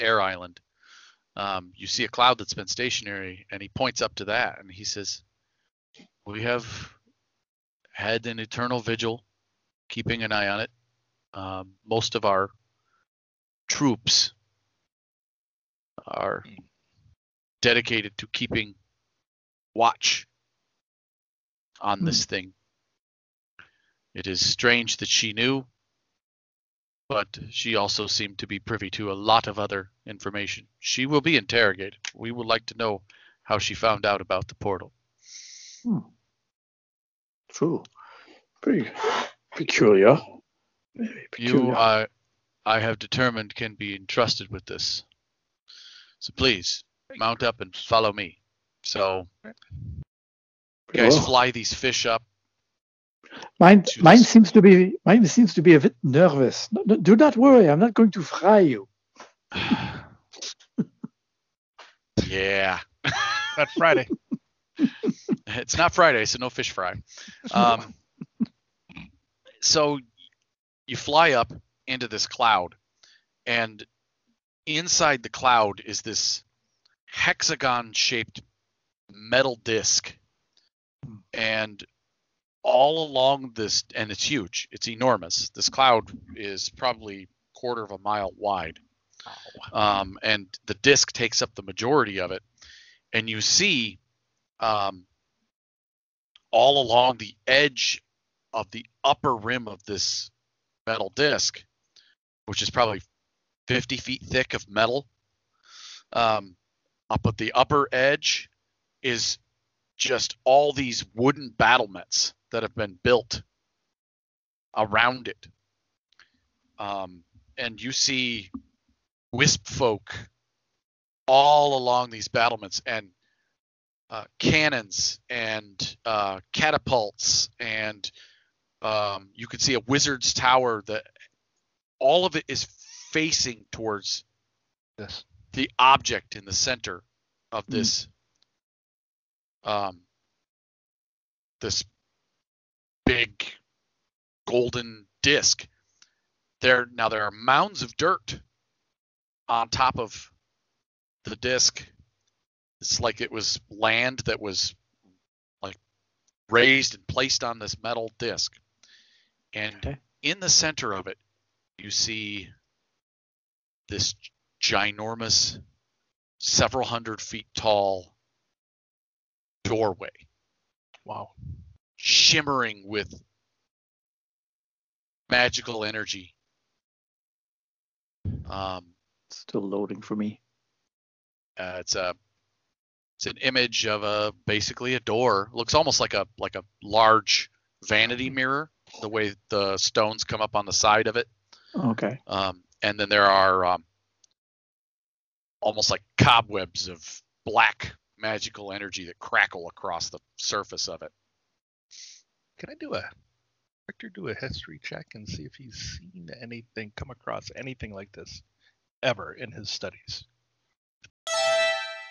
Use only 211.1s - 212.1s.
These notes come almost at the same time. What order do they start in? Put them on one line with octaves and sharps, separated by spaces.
E5 E6 A5 G5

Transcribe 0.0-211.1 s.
air island. Um, you see a cloud that's been stationary, and he points up to that, and he says, "We have had an eternal vigil, keeping an eye on it. Um, most of our troops are dedicated to keeping watch on this hmm. thing. It is strange that she knew, but she also seemed to be privy to a lot of other information. She will be interrogated. We would like to know how she found out about the portal. Hmm. True. Pretty peculiar. Very You, peculiar. I, I have determined, can be entrusted with this. So please mount up and follow me. So you guys fly these fish up. Mine, mine this- seems to be mine seems to be a bit nervous. No, no, do not worry, I'm not going to fry you. yeah. Not Friday. It's not Friday, so no fish fry. Um, so you fly up into this cloud, and inside the cloud is this hexagon shaped metal disc. And all along this, and it's huge, it's enormous. This cloud is probably quarter of a mile wide. Um, and the disc takes up the majority of it. And you see um, all along the edge of the upper rim of this metal disc, which is probably 50 feet thick of metal, um, up at the upper edge is just all these wooden battlements that have been built around it. Um, and you see wisp folk all along these battlements and uh, cannons and uh, catapults and um, you can see a wizard's tower that all of it is facing towards This. the object in the center of this um, this big golden disc. There now there are mounds of dirt on top of the disc. It's like it was land that was like raised and placed on this metal disc. And Okay. in the center of it, you see this ginormous, several hundred feet tall doorway Wow. shimmering with magical energy. Um, Still loading for me. uh, it's a it's an image of a basically a door. Looks almost like a like a large vanity mirror. The way the stones come up on the side of it, Okay. um, and then there are um, almost like cobwebs of black magical energy that crackle across the surface of it. Can I do a Victor do a history check and see if he's seen anything, come across anything like this ever in his studies? If